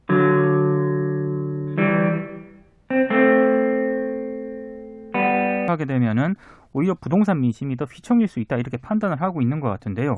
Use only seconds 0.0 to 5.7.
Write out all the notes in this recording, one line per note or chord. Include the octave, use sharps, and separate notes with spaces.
D3 F#3
E3 G3
C4
A3 C4
G3 B3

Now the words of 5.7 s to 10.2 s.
하게 되면은 오히려 부동산 민심이 더 휘청일 수 있다 이렇게 판단을 하고 있는 것 같은데요.